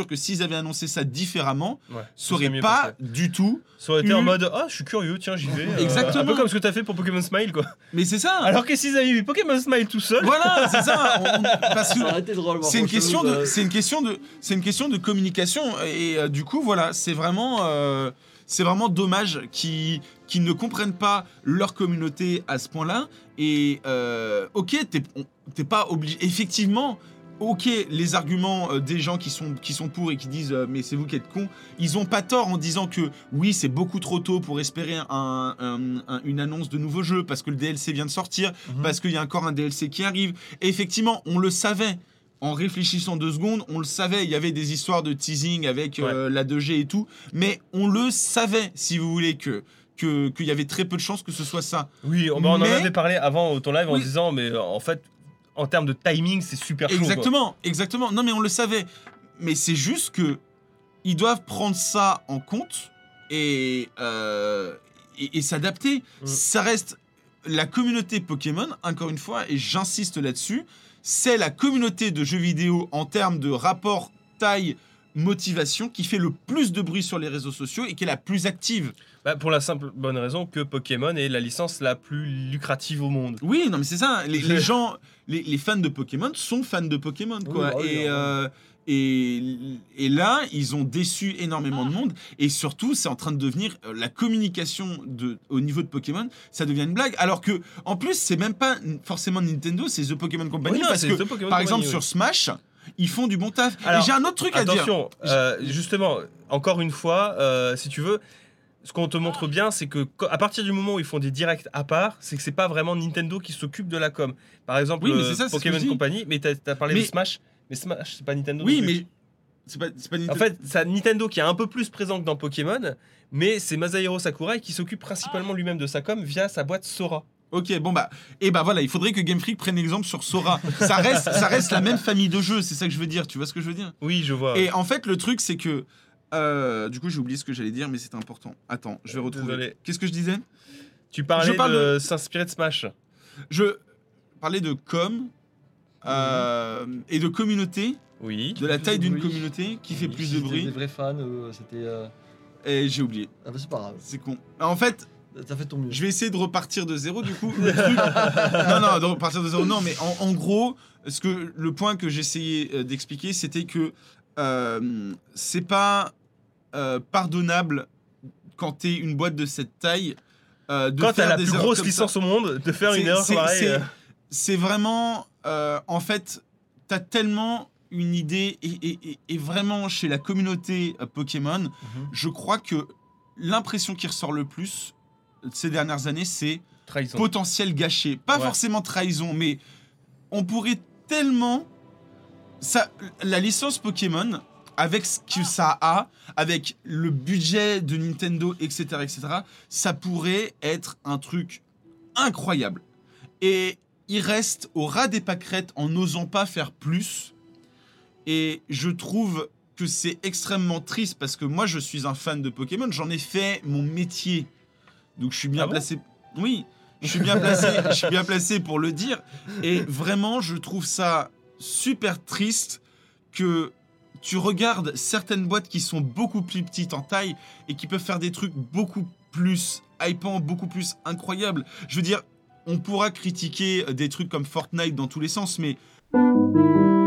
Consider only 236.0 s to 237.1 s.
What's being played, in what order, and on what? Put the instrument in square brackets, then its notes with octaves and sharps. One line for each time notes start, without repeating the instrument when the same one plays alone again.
[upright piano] B3 [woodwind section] D4
[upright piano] G#2
[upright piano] D#3 [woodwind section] E4
[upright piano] G3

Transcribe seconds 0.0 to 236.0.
que s'ils avaient annoncé ça différemment, Ouais, ça aurait pas passé. du tout. Ça aurait été en mode Ah, je suis curieux, tiens, j'y vais. euh, Exactement. Un peu comme ce que t'as fait pour Pokémon Smile quoi. Mais c'est ça. Alors que s'ils avaient eu Pokémon Smile tout seul. Voilà, c'est ça. On- c'est une question de, c'est une question de, c'est une question de communication et euh, du coup voilà, c'est vraiment, euh, c'est vraiment dommage qu'ils, ne comprennent pas leur communauté à ce point-là. Et euh, ok, t'es, on- t'es pas obligé. Effectivement. Ok, les arguments euh, des gens qui sont, qui sont pour et qui disent euh, mais c'est vous qui êtes cons, ils ont pas tort en disant que oui c'est beaucoup trop tôt pour espérer un- un- un- une annonce de nouveau jeu parce que le DLC vient de sortir, Mhm. parce qu'il y a encore un DLC qui arrive. Et effectivement, on le savait. En réfléchissant deux secondes, on le savait. Il y avait des histoires de teasing avec euh, la 2G et tout. Mais on le savait, si vous voulez, que que- qu'il y avait très peu de chances que ce soit ça. Oui, on, bah, on en avait parlé avant au ton live en disant Mais en fait, en termes de timing, c'est super chaud. quoi. Exactement, exactement. Non, mais on le savait. Mais c'est juste que ils doivent prendre ça en compte et, euh, et, et s'adapter. Mm. Ça reste la communauté Pokémon, encore une fois, et j'insiste là-dessus, c'est la communauté de jeux vidéo en termes de rapport taille motivation qui fait le plus de bruit sur les réseaux sociaux et qui est la plus active. Bah, pour la simple bonne raison que Pokémon est la licence la plus lucrative au monde. Oui, non mais c'est ça. Les, les gens, les, les fans de Pokémon sont fans de Pokémon, quoi. oui, et, oui, euh, et, et là, ils ont déçu énormément de monde. Et surtout, c'est en train de devenir euh, la communication de, au niveau de Pokémon, ça devient une blague. Alors que, en plus, c'est même pas forcément Nintendo, c'est The Pokémon Company. Oui, non, parce c'est que, The Pokémon par Company, exemple, oui. sur Smash, ils font du bon taf. Alors, et j'ai un autre truc à dire. Attention, euh, justement, encore une fois, euh, si tu veux, ce qu'on te montre bien, c'est que à partir du moment où ils font des directs à part, c'est que c'est pas vraiment Nintendo qui s'occupe de la com. Par exemple, Oui, mais euh, ça, Pokémon. Company, mais t'as as parlé Mais- de Smash, mais Smash, c'est pas Nintendo. Oui, mais c'est pas, c'est pas Nintendo. En fait, c'est Nintendo qui est un peu plus présent que dans Pokémon, mais c'est Masahiro Sakurai qui s'occupe principalement lui-même de sa com via sa boîte Sora. Ok, bon bah, et bah voilà, il faudrait que Game Freak prenne exemple sur Sora. ça reste, ça reste la même famille de jeux, c'est ça que je veux dire. Tu vois ce que je veux dire? Oui, je vois. Et en fait, le truc, c'est que. euh, du coup, j'ai oublié ce que j'allais dire, mais c'était important. Attends, je vais retrouver. Désolé. Qu'est-ce que je disais? Tu parlais je parle de s'inspirer de Smash. Je parlais de com euh, et de communauté, Oui. de la taille de d'une communauté qui fait plus si de c'était bruit. Des vrais fans, euh, c'était. euh, Et j'ai oublié. Ah bah c'est pas grave. C'est con. En fait, T'as fait ton mieux. je vais essayer de repartir de zéro du coup. Le truc- non, non, de repartir de zéro, non, mais en, en gros, ce que, le point que j'essayais euh, d'expliquer, c'était que euh, c'est pas euh, pardonnable quand t'es une boîte de cette taille. euh, de Quand t'as faire la des plus grosse comme ça. licence au monde, de faire une erreur c'est- pareille. c'est- vraiment, euh, en fait, t'as tellement une idée et, et- et- et vraiment chez la communauté euh, Pokémon, Mhm. je crois que l'impression qui ressort le plus ces dernières années, c'est Trahison. potentiel gâché. Pas Ouais. forcément trahison, mais on pourrait tellement. Ça, la licence Pokémon, avec ce que ça a, avec le budget de Nintendo, etc., etc., ça pourrait être un truc incroyable. Et il reste au ras des pâquerettes en n'osant pas faire plus. Et je trouve que c'est extrêmement triste parce que moi, je suis un fan de Pokémon. J'en ai fait mon métier. Donc je suis bien Ah bon placé. Oui, je suis bien placé. je suis bien placé pour le dire. Et vraiment, je trouve ça super triste que tu regardes certaines boîtes qui sont beaucoup plus petites en taille et qui peuvent faire des trucs beaucoup plus hypants, beaucoup plus incroyables. Je veux dire, on pourra critiquer des trucs comme Fortnite dans tous les sens, mais